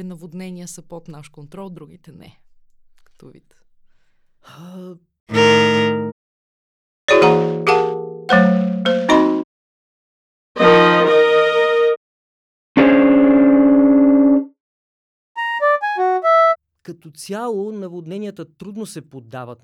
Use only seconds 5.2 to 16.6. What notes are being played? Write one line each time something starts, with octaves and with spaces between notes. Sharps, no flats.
A2 D#3 A#4
E4 F#4 G#4 C#5 D5
E3 A#3 G#4 F#5 A#5
G4 G#4 A#4 F5 F#5 A5
F#3 A3 C5 F#5
A#3 C5
C4 D#4 F#4 D#5 B5 C6
D#3 F3 D#5
A#4 D#5
C#4 D4 G#4 A4 C5 C#5
A#5
D5
G#5
F#4
E5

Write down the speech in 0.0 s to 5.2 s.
наводнения са под наш контрол, другите не. Като вид. А,